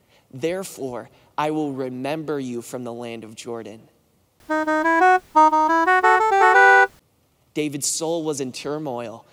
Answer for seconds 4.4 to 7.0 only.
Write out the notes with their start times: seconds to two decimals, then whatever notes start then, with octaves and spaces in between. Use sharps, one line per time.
4.50 D#4
4.67 D#4
4.84 E4
5.00 F#4
5.36 D#4
5.52 D#4
5.68 E4
5.86 F#4
6.03 F#4 A4
6.19 A4
6.31 G4
6.40 F#4 A4
6.53 G4 B4